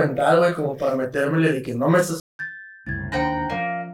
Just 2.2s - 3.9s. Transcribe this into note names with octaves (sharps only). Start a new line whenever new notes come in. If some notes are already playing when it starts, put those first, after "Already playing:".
G6 A6
F#1 C2 A2 G#6 A6
E1 D#2 D4 C5 F#5 G5 A#5 C#7
F3 A#3 C#4 D5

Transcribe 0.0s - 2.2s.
mental, güey, como para metérmele de que no me estás